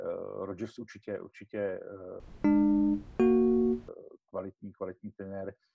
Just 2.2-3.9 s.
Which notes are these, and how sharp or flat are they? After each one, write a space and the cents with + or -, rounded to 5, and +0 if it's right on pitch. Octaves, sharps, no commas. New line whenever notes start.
G#3 -5 D4 +35
A#3 +0 F#4 +0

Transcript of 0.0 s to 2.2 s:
Rodgers určitě, určitě